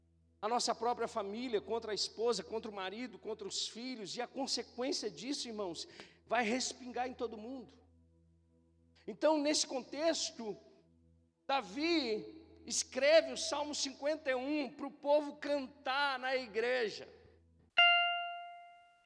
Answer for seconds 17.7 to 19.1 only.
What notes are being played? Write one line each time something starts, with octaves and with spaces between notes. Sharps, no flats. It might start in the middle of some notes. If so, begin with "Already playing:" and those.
F5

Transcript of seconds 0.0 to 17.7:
a nossa própria família, contra a esposa, contra o marido, contra os filhos, e a consequência disso, irmãos, vai respingar em todo mundo. Então, nesse contexto, Davi escreve o Salmo 51 para o povo cantar na igreja.